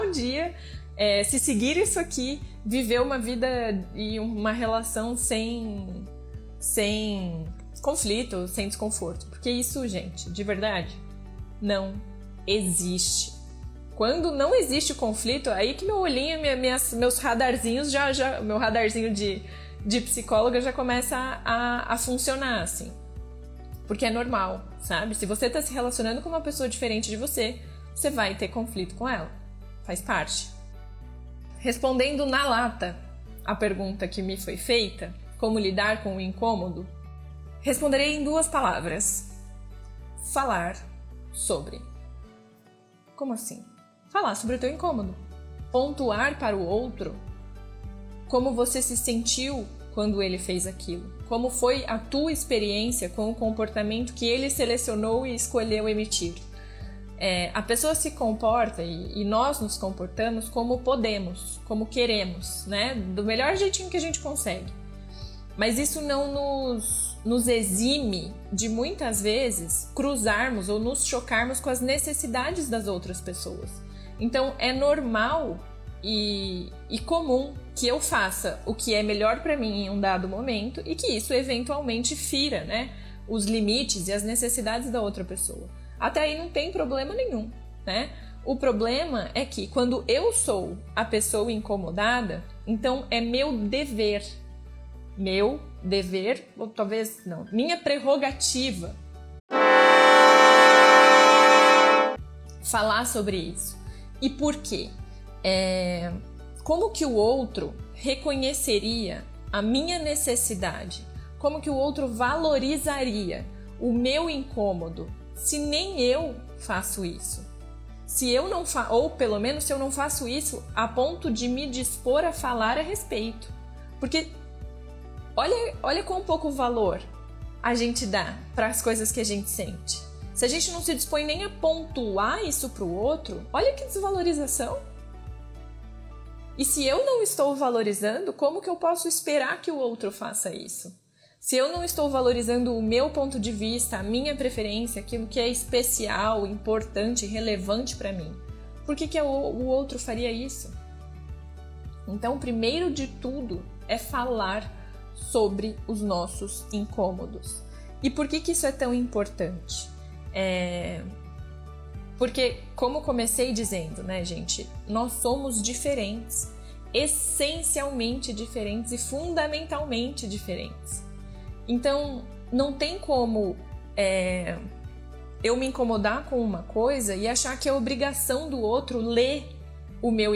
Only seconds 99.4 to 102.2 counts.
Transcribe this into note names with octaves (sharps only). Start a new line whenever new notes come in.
G#3 A3 C4 D4 E4 F#4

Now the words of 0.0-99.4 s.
um dia, é, se seguir isso aqui, viver uma vida e uma relação sem, sem conflito, sem desconforto. Porque isso, gente, de verdade, não existe. Quando não existe conflito, aí que meu olhinho, minha, minhas, meus radarzinhos já, já, meu radarzinho de, de psicóloga já começa a, a, a funcionar assim. Porque é normal, sabe? Se você está se relacionando com uma pessoa diferente de você, você vai ter conflito com ela. Faz parte. Respondendo na lata a pergunta que me foi feita, como lidar com o incômodo, responderei em duas palavras: falar sobre. Como assim? Falar sobre o teu incômodo. Pontuar para o outro como você se sentiu quando ele fez aquilo. Como foi a tua experiência com o comportamento que ele selecionou e escolheu emitir? É, a pessoa se comporta e, e, nós nos comportamos como podemos, como queremos, né? Do melhor jeitinho que a gente consegue. Mas isso não nos, nos exime de muitas vezes cruzarmos ou nos chocarmos com as necessidades das outras pessoas. Então é normal e, e comum que eu faça o que é melhor para mim em um dado momento e que isso eventualmente fira, né, os limites e as necessidades da outra pessoa. Até aí não tem problema nenhum, né? O problema é que quando eu sou a pessoa incomodada, então é meu dever, meu dever, ou talvez não, minha prerrogativa